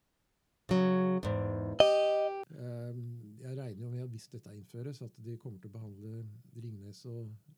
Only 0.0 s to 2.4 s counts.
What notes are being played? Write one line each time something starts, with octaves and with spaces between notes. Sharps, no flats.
C#3 F#3
E2 G#2
G4 D#5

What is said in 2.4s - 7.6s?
Eh, Jeg regner jo med at hvis dette innføres, at de kommer til å behandle Ringnes og